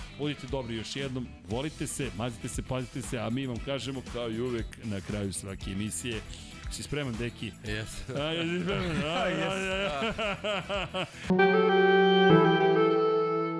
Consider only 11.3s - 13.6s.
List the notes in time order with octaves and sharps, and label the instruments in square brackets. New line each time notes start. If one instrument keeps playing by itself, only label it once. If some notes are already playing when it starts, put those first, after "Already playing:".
Already playing: [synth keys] F#3
[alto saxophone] G4
A4
G4
[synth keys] E3 [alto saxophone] A4
[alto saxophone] G4
G4
A4
A4